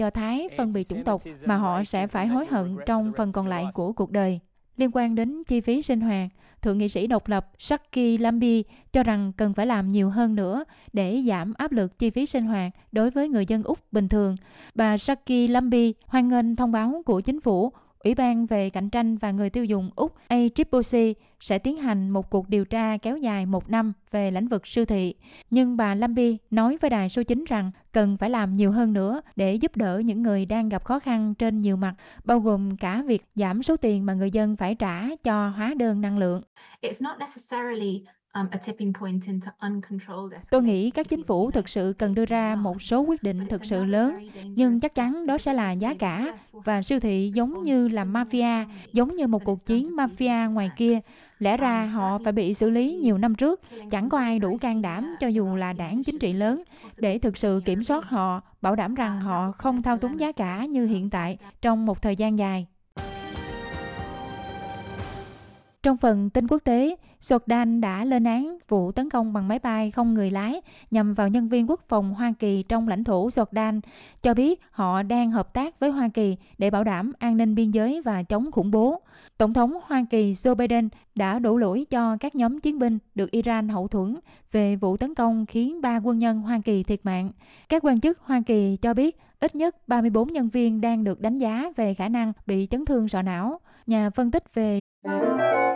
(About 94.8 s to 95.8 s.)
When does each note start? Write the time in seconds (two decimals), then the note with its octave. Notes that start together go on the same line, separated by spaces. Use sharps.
95.05 G3 D4
95.20 D#3 A3 A#3 C4 F4
95.36 B2 D4 E4 E5 G5
95.51 A#2 C4 C#4 F4 F#5